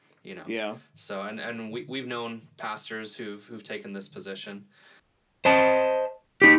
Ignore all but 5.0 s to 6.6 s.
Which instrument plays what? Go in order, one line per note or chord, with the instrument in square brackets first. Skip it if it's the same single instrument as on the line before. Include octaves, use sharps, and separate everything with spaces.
[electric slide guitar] C5 D#5 A5
[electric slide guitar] D#4 G4 [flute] B6